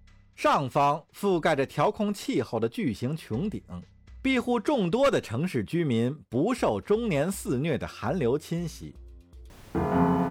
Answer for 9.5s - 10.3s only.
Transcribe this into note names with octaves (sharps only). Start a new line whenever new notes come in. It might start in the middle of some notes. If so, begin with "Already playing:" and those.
F#1
F2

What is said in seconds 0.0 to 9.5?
上方覆盖着调控气候的巨型穹顶。庇护众多的城市居民不受终年肆虐的寒流侵袭。